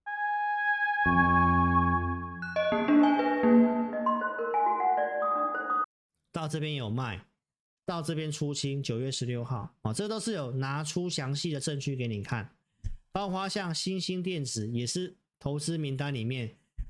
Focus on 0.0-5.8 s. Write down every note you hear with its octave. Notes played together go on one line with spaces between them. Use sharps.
G#5
F2 C#6
F#6
D#5
A#3
D4
G#5
B4
A#3
D#5
C6
C5
A#4
G#5
F#4
F#5
D5
D#6
D4
C5
D#6